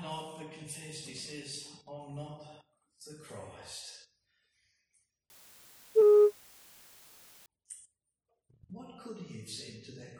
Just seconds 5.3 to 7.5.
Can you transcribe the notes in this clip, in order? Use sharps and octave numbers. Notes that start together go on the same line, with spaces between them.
A4
G#4